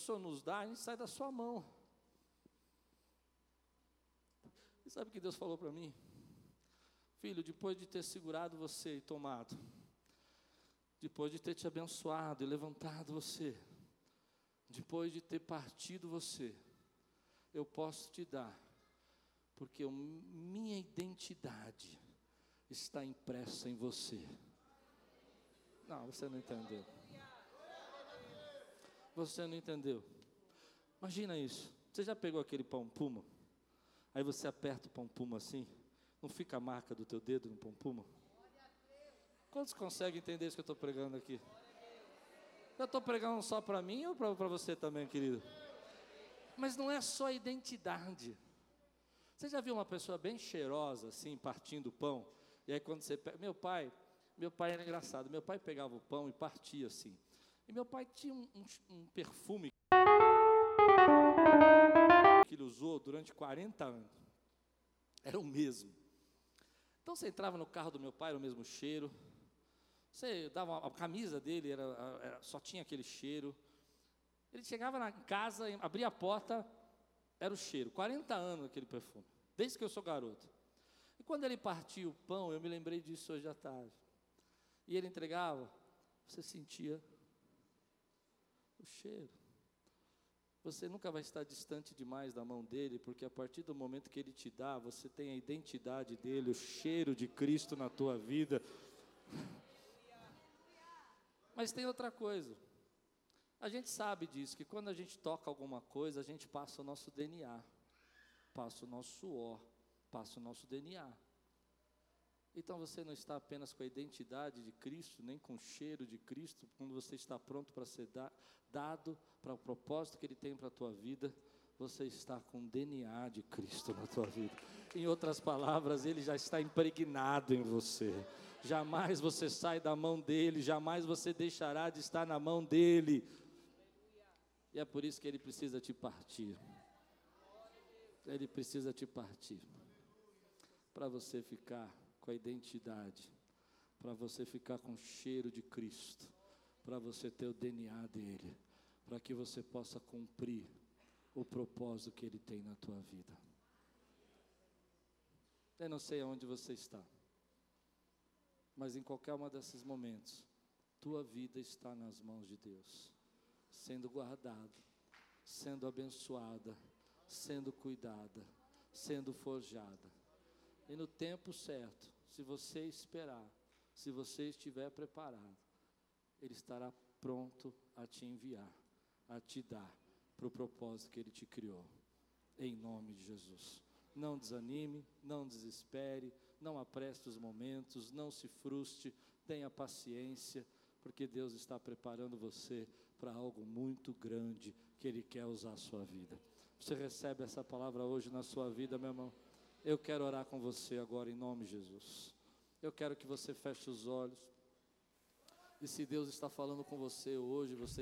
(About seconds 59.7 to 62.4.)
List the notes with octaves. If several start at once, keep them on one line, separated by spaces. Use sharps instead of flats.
F#4
G#4
A4
G#4
G4
F#4
D4
E4
D#4
D4
D#4
E4
F4
G4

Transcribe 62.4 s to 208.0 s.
que ele usou durante 40 anos. Era o mesmo. Então você entrava no carro do meu pai, era o mesmo cheiro. Você dava uma, a camisa dele, era, era, só tinha aquele cheiro. Ele chegava na casa, abria a porta, era o cheiro. 40 anos aquele perfume, desde que eu sou garoto. E quando ele partia o pão, eu me lembrei disso hoje à tarde. E ele entregava, você sentia o cheiro. Você nunca vai estar distante demais da mão dele, porque a partir do momento que ele te dá, você tem a identidade dele, o cheiro de Cristo na tua vida. Mas tem outra coisa. A gente sabe disso, que quando a gente toca alguma coisa, a gente passa o nosso DNA, passa o nosso suor, passa o nosso DNA. Então você não está apenas com a identidade de Cristo, nem com o cheiro de Cristo, quando você está pronto para ser da, dado para o propósito que Ele tem para a tua vida, você está com o DNA de Cristo na tua vida. Em outras palavras, Ele já está impregnado em você. Jamais você sai da mão dele, jamais você deixará de estar na mão dele. E é por isso que ele precisa te partir. Ele precisa te partir. Para você ficar com a identidade, para você ficar com o cheiro de Cristo, para você ter o DNA dele, para que você possa cumprir o propósito que ele tem na tua vida. Eu não sei aonde você está, mas em qualquer um desses momentos, tua vida está nas mãos de Deus sendo guardada, sendo abençoada, sendo cuidada, sendo forjada. E no tempo certo, se você esperar, se você estiver preparado, Ele estará pronto a te enviar, a te dar para o propósito que Ele te criou. Em nome de Jesus. Não desanime, não desespere, não apreste os momentos, não se frustre, tenha paciência, porque Deus está preparando você para algo muito grande que Ele quer usar a sua vida. Você recebe essa palavra hoje na sua vida, meu irmão? Eu quero orar com você agora em nome de Jesus. Eu quero que você feche os olhos. E se Deus está falando com você hoje, você